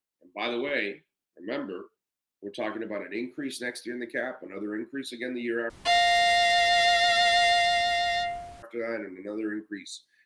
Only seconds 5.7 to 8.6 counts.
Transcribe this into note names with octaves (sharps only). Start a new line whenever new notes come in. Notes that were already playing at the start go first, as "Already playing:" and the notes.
F5 A#6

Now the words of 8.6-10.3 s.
after that, and another increase,